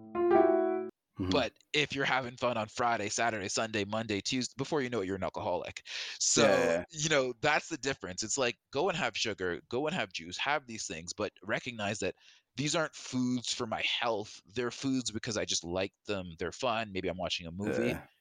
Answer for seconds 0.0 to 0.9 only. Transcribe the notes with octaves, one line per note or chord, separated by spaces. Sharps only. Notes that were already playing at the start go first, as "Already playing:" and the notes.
Already playing: A2
F4
G4
E4 F#4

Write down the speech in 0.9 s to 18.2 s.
Mm-hmm. But if you're having fun on Friday, Saturday, Sunday, Monday, Tuesday, before you know it, you're an alcoholic. So, yeah. you know, that's the difference. It's like go and have sugar, go and have juice, have these things, but recognize that these aren't foods for my health. They're foods because I just like them. They're fun. Maybe I'm watching a movie. Yeah.